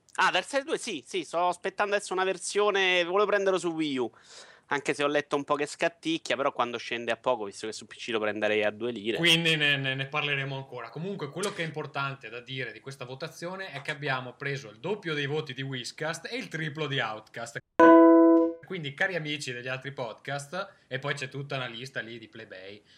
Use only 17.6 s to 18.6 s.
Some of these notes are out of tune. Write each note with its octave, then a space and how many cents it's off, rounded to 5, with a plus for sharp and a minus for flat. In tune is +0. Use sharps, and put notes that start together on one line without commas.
E4 +5 B4 +20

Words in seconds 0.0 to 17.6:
Ah, Darksider 2, sì, sì, sto aspettando adesso una versione, volevo prenderlo su Wii U. Anche se ho letto un po' che scatticchia, però quando scende a poco, visto che su PC lo prenderei a due lire. Quindi ne, ne- ne parleremo ancora. Comunque, quello che è importante da dire di questa votazione è che abbiamo preso il doppio dei voti di Whiskast e il triplo di Outcast.